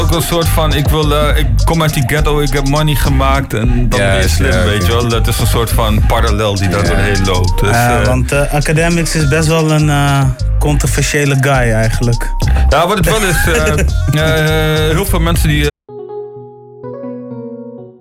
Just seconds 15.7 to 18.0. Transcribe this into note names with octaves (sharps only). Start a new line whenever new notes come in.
B2 G#4
F#4
G#4
B2
B2 B4
C#5
B3 B4
B2 A#3 A#4
B2 F#4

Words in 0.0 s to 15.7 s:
ook een soort van... Ik, wil, eh, ik kom uit die ghetto, ik heb money gemaakt en dan ben je slim, weet je wel. Dat is een soort van parallel die daar doorheen loopt. Dus, Ja, eh, want Academics is best wel een controversiële guy eigenlijk. Ja, wat het wel is, heel veel mensen die.